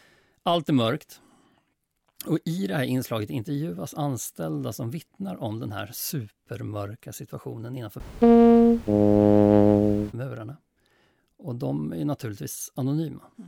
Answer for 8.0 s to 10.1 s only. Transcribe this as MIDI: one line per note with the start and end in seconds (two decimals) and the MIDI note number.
8.22 8.73 58
8.88 10.03 44